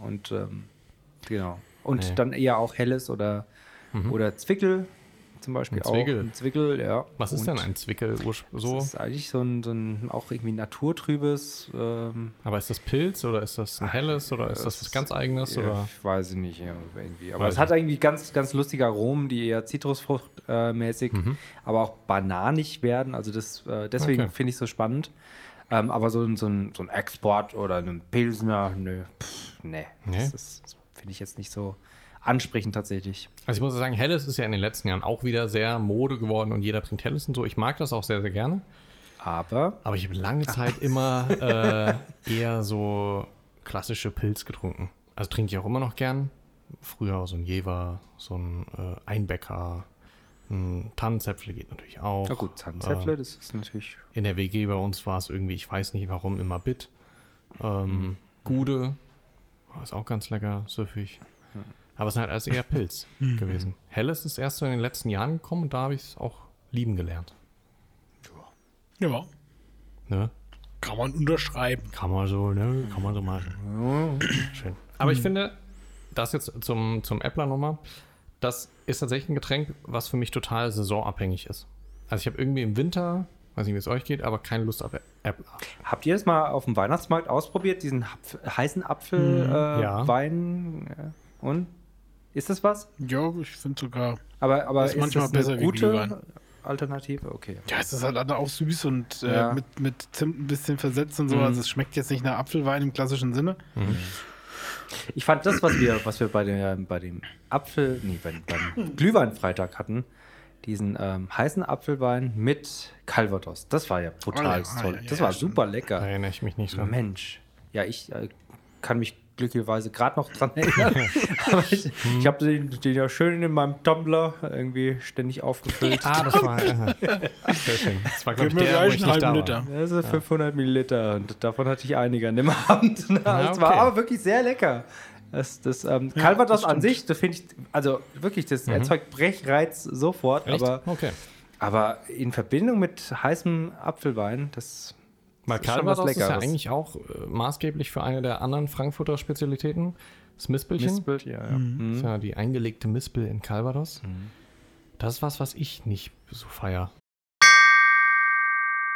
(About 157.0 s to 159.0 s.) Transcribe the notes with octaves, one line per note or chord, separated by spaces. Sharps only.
D6 G6 A#6 C7 C#7